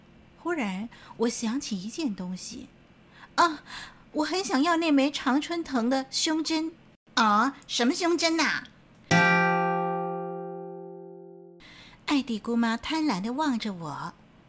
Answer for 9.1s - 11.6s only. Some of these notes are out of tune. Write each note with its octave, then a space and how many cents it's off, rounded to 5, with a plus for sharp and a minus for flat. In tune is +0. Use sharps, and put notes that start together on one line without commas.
F3 -10 G4 +0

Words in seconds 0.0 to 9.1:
忽然我想起一件东西。啊，我很想要那枚常春藤的胸针。啊、哦，什么胸针呐？